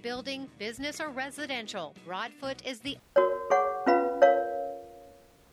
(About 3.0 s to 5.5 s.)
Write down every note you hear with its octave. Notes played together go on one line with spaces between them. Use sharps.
F#4 A#4 C#5
G#4 C#5 F#5 C#6
C#4 F4 B4 F5 B5
A#4 C#5 F5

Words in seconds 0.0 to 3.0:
building, business, or residential, Broadfoot is the